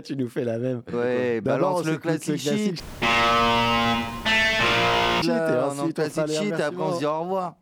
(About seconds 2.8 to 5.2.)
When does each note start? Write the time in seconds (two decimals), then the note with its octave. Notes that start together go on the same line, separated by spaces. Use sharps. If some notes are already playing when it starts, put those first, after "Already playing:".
3.03 A#2
4.26 A3
4.60 A#2 F3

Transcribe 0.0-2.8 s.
tu nous fais la même. Ouais, balance le classic shit,